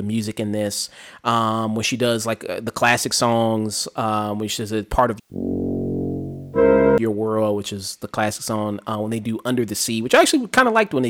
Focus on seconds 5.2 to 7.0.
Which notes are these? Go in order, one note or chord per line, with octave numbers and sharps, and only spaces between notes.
F#1
C#2 E4 A#4 C5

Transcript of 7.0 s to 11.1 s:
your world, which is the classic song. Uh, when they do Under the Sea, which I actually kind of liked when they